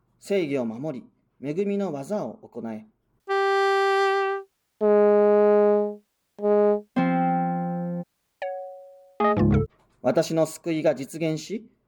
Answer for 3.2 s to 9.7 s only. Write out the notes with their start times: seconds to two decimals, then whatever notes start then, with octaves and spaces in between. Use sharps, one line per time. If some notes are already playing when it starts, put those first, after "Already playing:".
3.30 G4
4.83 G#3
6.41 G#3
6.96 F3 C4
8.42 C#5 F#5
9.20 A3 G#4 D#5
9.37 C#2 G#2 E3 A#3 F4
9.51 D#2 C#3 A4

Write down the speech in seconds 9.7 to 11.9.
私の救いが実現し、